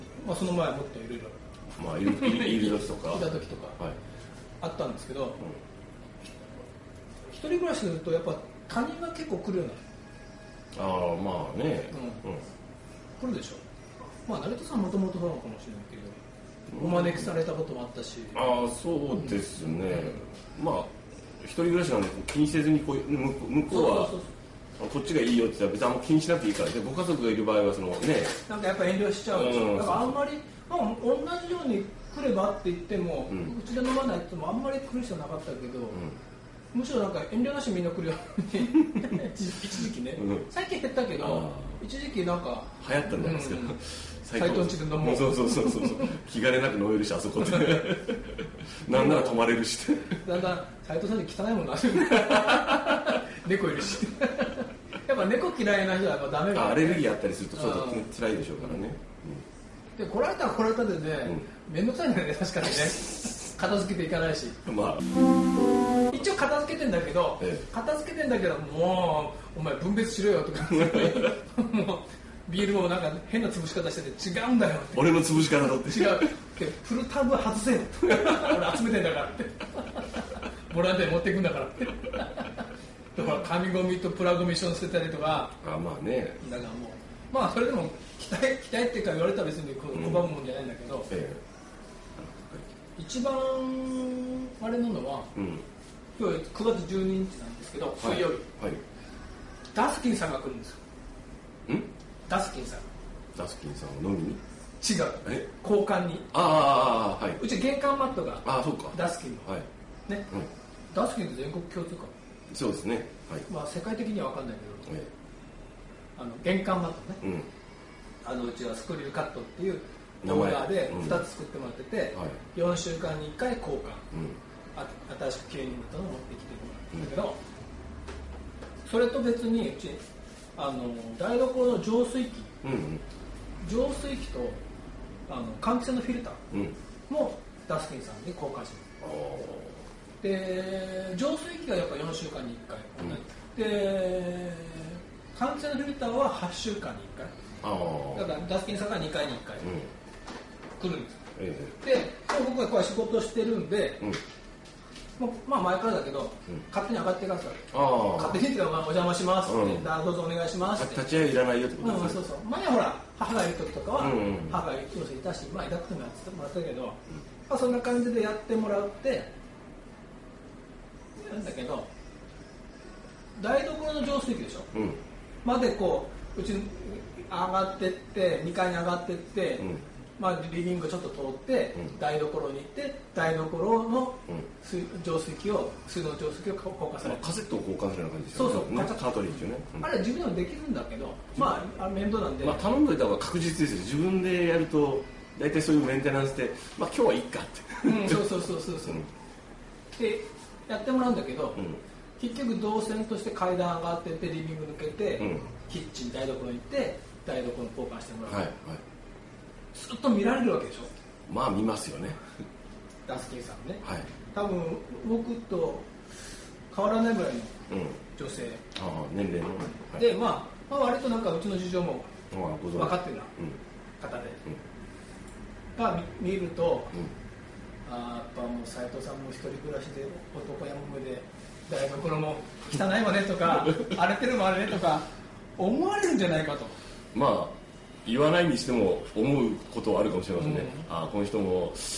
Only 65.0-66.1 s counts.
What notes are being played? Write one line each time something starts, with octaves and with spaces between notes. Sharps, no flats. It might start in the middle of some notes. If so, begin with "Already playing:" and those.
Already playing: F#3 B3 E4
F#3 B3 C4 E4
A#3 B3 D4 G4 A#4